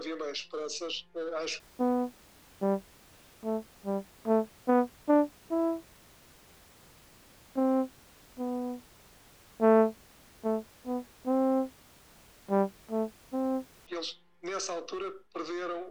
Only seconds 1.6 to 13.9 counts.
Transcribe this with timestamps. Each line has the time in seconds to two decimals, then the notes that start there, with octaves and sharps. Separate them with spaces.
1.80 B3
2.62 G3
3.45 A3
3.86 G3
4.27 A3
4.68 B3
5.09 D4
5.51 E4
7.57 C4
8.39 B3
9.62 A3
10.45 A3
10.86 B3
11.26 C4
12.51 G3
12.91 A3
13.33 C4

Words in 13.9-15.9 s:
que eles nessa altura perderam